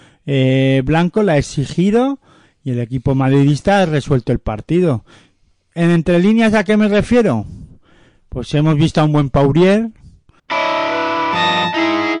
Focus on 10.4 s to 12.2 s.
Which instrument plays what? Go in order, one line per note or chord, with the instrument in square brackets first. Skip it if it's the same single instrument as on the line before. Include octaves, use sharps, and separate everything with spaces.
[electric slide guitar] D4 E4 [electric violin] C#5 D#5
[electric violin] B4
[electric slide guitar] G2 F3 D#5 [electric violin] A5 A#6
[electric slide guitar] D#4 G#4 [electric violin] E4